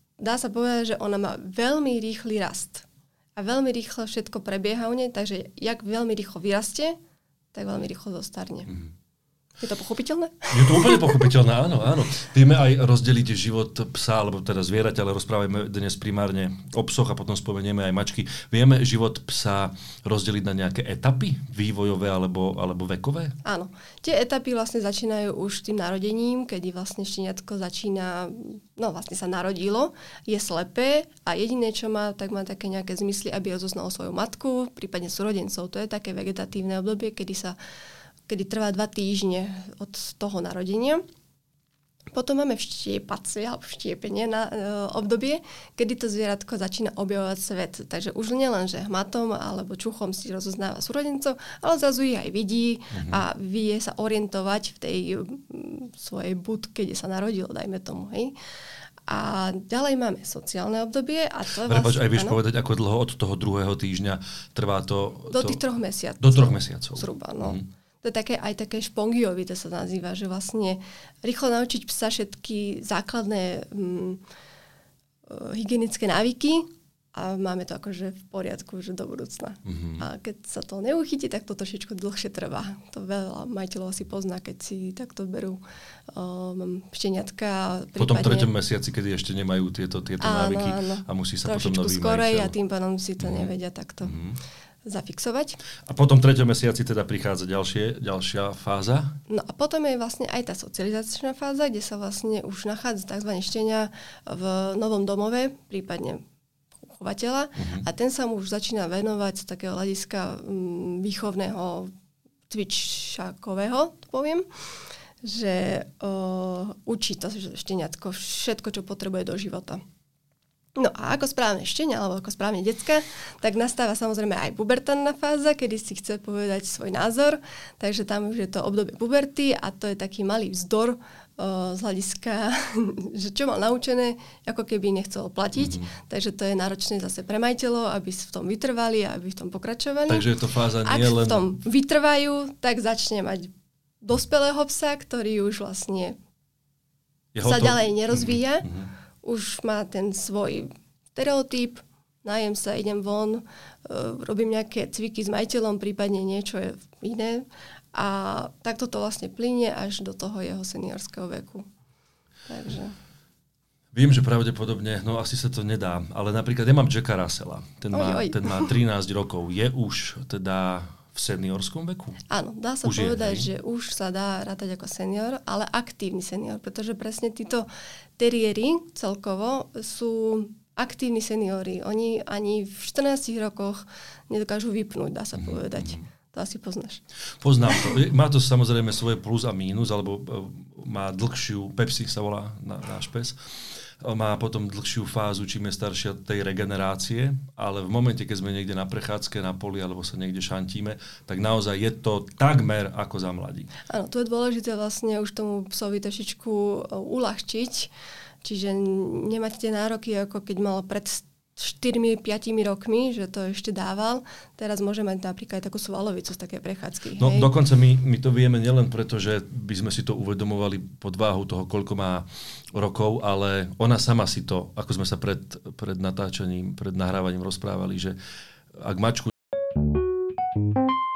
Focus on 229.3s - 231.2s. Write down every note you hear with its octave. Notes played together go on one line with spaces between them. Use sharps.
C#5
D2
F#4
F#5
G#2
C4
C6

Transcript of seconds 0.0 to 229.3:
dá sa povedať, že ona má veľmi rýchly rast. A veľmi rýchlo všetko prebieha u nej, takže jak veľmi rýchlo vyrastie, tak veľmi rýchlo zostarne. Mm-hmm. Je to pochopiteľné? Je to úplne pochopiteľné, áno, áno. Vieme aj rozdeliť život psa, alebo teda zvieraťa, ale rozprávame dnes primárne o psoch a potom spomenieme aj mačky. Vieme život psa rozdeliť na nejaké etapy vývojové alebo, alebo vekové? Áno. Tie etapy vlastne začínajú už tým narodením, kedy vlastne šteniatko začína, no vlastne sa narodilo, je slepé a jediné, čo má, tak má také nejaké zmysly, aby rozoznalo svoju matku, prípadne súrodencov. To je také vegetatívne obdobie, kedy sa kedy trvá dva týždne od toho narodenia. Potom máme vštiepacie alebo vštiepenie na e, obdobie, kedy to zvieratko začína objavovať svet. Takže už nielen, že hmatom alebo čuchom si rozoznáva súrodencov, ale zrazu ich aj vidí uh-huh. a vie sa orientovať v tej m, svojej budke, kde sa narodil, dajme tomu. Hej. A ďalej máme sociálne obdobie. A to Prepač, vlastne, aj vieš ano, povedať, ako dlho od toho druhého týždňa trvá to? Do to, tých troch mesiacov. Do troch mesiacov. Zhruba, no. Uh-huh to je také, aj také špongiovi, to sa nazýva, že vlastne rýchlo naučiť psa všetky základné um, hygienické návyky a máme to akože v poriadku, že do budúcna. Mm-hmm. A keď sa to neuchytí, tak to trošičku dlhšie trvá. To veľa majiteľov si pozná, keď si takto berú um, šteniatka. Po tom treťom mesiaci, kedy ešte nemajú tieto, tieto áno, návyky áno. a musí sa Trošičku potom nový skorej majiteľ. a tým pádom si to mm-hmm. nevedia takto. Mm-hmm zafixovať. A potom v treťom mesiaci teda prichádza ďalšie, ďalšia fáza? No a potom je vlastne aj tá socializačná fáza, kde sa vlastne už nachádza tzv. štenia v novom domove, prípadne chovateľa uh-huh. a ten sa mu už začína venovať z takého hľadiska um, výchovného cvičakového, to poviem, že uh, učí to šteniatko všetko, čo potrebuje do života. No a ako správne štenia, alebo ako správne decka, tak nastáva samozrejme aj pubertálna fáza, kedy si chce povedať svoj názor, takže tam už je to obdobie puberty a to je taký malý vzdor z hľadiska, že čo mal naučené, ako keby nechcel platiť, mm-hmm. takže to je náročné zase pre majiteľov, aby v tom vytrvali a aby v tom pokračovali. Takže je to fáza nie Ak len... v tom vytrvajú, tak začne mať dospelého psa, ktorý už vlastne je sa ďalej nerozvíja. Mm-hmm už má ten svoj stereotyp, nájem sa, idem von, uh, robím nejaké cviky s majiteľom, prípadne niečo je iné A takto to vlastne plynie až do toho jeho seniorského veku. Takže... Viem, že pravdepodobne, no asi sa to nedá, ale napríklad ja mám Jacka Russella, ten má, Oj, oj. ten má 13 rokov, je už teda v seniorskom veku? Áno, dá sa Už je, povedať, hej? že už sa dá rátať ako senior, ale aktívny senior, pretože presne títo teriéry celkovo sú aktívni seniori. Oni ani v 14 rokoch nedokážu vypnúť, dá sa Mhm, povedať. To asi poznáš. Poznám to. Je- Má to samozrejme svoje plus a mínus, alebo e, má dlhšiu, Pepsi sa volá na, náš pes, E, má potom dlhšiu fázu, čím je staršia tej regenerácie, ale v momente, keď sme niekde na prechádzke, na poli, alebo sa niekde šantíme, tak naozaj je to takmer ako za mladí. Áno, tu je dôležité vlastne už tomu psovi trošičku e, uľahčiť, čiže n- nemať tie nároky, ako keď mal pred 4-5 rokmi, že to ešte dával. Teraz môže mať napríklad aj takú svalovicu z také prechádzky. No hej? dokonca my, my to vieme nielen preto, že by sme si to uvedomovali pod váhu toho, koľko má rokov, ale ona sama si to, ako sme sa pred, pred natáčaním, pred nahrávaním rozprávali, že ak mačku